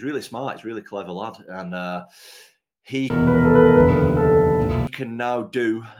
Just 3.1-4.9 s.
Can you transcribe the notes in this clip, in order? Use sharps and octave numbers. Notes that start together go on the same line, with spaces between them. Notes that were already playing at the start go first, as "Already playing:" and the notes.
Already playing: F1 E2 B2 A#4
B4
A#4
A4
B4
A#4
F1 D#2 D3 B4
A4
C2 A#2 F3